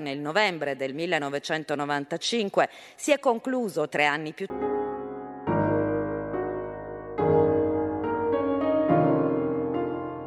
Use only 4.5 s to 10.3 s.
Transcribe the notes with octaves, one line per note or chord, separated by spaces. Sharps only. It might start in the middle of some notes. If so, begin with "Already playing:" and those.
Already playing: C#2 C#3 C4 F#4 G#4
G#4
G#1 G#2 F3 A#3 A#4
F#4
G#1 F#2 D#3 A#3 G#4
A#3 A#4
C#4 C#5
D#4 D#5
F1 F2 D#3 A#3 C#4 F4 F5
F4 F5